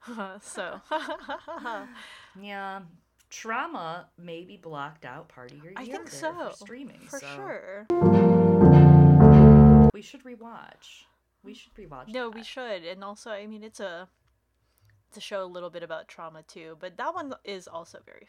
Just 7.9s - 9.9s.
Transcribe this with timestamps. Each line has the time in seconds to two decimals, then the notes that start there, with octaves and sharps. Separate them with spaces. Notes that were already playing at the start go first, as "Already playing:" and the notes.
Already playing: F4
8.01 G2 F3 A#3
8.61 F2 D3 F3
9.20 D2 D3 A3
9.40 A4
9.68 A#4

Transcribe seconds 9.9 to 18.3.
We should rewatch. We should rewatch. No, that. we should. And also I mean it's a it's a show a little bit about trauma too, but that one is also very